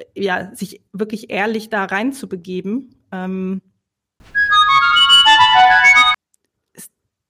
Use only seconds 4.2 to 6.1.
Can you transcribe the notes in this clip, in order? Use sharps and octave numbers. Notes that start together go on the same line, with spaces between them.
G#6
D#6
C#6
F6
F#7
F#7
A5
B5
F#5
G#6
C#7
D#6